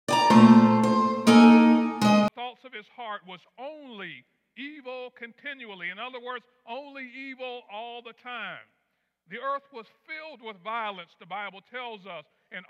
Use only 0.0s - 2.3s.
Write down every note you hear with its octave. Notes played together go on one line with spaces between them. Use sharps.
D5 G#5 A#5
A#2 A3 C5 A5
C5
A#3 D#4 A4 G#5
G#3 D#5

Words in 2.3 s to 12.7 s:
thoughts of his heart was only evil continually. In other words, only evil all the time. The earth was filled with violence, the Bible tells us, and